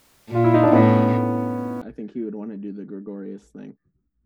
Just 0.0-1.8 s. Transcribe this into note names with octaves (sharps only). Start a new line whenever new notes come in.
A#2
F4
E4
D#4
D4
A2 B3 C#4